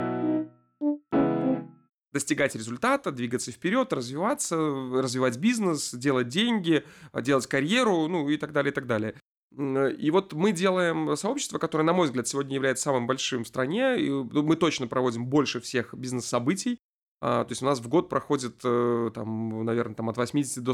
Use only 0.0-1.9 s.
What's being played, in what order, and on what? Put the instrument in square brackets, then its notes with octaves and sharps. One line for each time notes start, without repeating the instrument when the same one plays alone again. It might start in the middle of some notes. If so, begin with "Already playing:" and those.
Already playing: [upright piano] B2 F#3 B3 E4
[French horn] D#4
D4
[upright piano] C#3 E3 G#3 B3 E4 [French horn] C#4
[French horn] C4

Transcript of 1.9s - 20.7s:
Достигать результата, двигаться вперед, развиваться, развивать бизнес, делать деньги, делать карьеру, ну и так далее, и так далее. И вот мы делаем сообщество, которое, на мой взгляд, сегодня является самым большим в стране. И ну, мы точно проводим больше всех бизнес-событий. А, то есть у нас в год проходит, э, там, наверное, там от 80 до